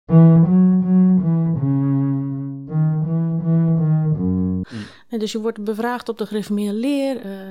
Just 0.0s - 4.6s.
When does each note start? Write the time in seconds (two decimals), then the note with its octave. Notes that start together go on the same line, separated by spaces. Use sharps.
0.10 E3
0.46 F#3
0.84 F#3
1.20 E3
1.57 C#3
2.68 D#3
3.05 E3
3.42 E3
3.79 D#3
4.16 F#2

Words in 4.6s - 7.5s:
Mm. En dus je wordt bevraagd op de gereformeerde leer, uh,